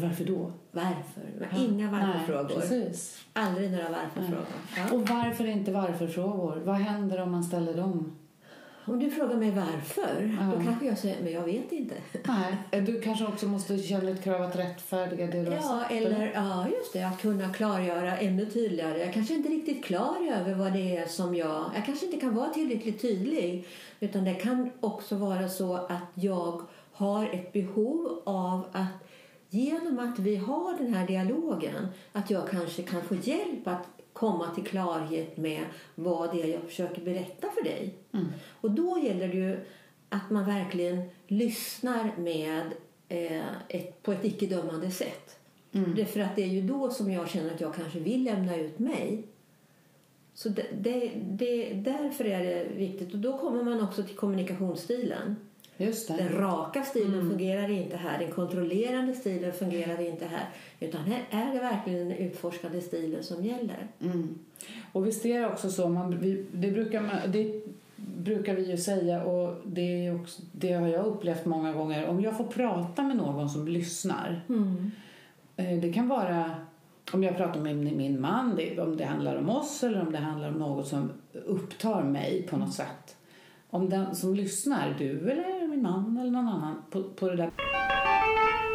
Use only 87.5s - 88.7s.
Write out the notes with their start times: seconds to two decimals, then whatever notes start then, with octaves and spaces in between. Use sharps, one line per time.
87.59 C#5
87.74 G5
87.90 C#5
88.05 G4 A5
88.21 A4
88.36 A4 A5
88.47 A#4
88.57 A4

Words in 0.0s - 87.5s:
Varför då? Varför? Inga Nej, varför-frågor. Precis. Aldrig några varför-frågor. Ja. Och varför inte varför-frågor? Vad händer om man ställer dem? Om du frågar mig varför, Ja. då kanske jag säger men jag vet inte. Nej. Du kanske också måste känna ett krav att rättfärdiga det du har Ja, sagt, eller ja, just det, att kunna klargöra ännu tydligare. Jag kanske inte är riktigt klar över vad det är som jag... Jag kanske inte kan vara tillräckligt tydlig. Utan det kan också vara så att jag har ett behov av att genom att vi har den här dialogen att jag kanske kan få hjälp att komma till klarhet med vad det är jag försöker berätta för dig. Och då gäller det ju att man verkligen lyssnar med eh, ett, på ett icke-dömande sätt. Därför att det är ju då som jag känner att jag kanske vill lämna ut mig. Så det, det, det, därför är det viktigt. Och då kommer man också till kommunikationsstilen. Den raka stilen fungerar inte här. Den kontrollerande stilen fungerar inte här. Utan här är det verkligen den utforskande stilen som gäller. Mm. Och visst är det också så, man, vi, det, brukar man, det brukar vi ju säga och det, också, det har jag upplevt många gånger. Om jag får prata med någon som lyssnar. eh, Det kan vara om jag pratar med min, min man, det, om det handlar om oss eller om det handlar om något som upptar mig på något sätt. Om den som lyssnar, du eller min man eller någon annan, på, på det där